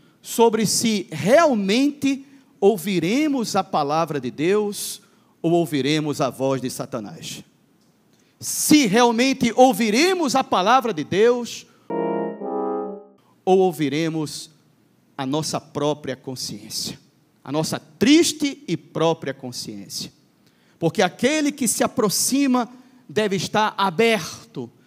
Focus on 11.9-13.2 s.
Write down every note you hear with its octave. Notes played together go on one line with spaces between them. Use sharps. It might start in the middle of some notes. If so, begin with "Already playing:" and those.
Already playing: F3 G#3 C#4 E4 A#4
G3 C4 E4 G#4